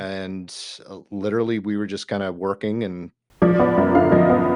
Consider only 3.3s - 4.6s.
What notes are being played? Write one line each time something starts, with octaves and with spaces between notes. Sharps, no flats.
F3 D5
B3 D5
F#2
D3 F5
F3 D#5
B3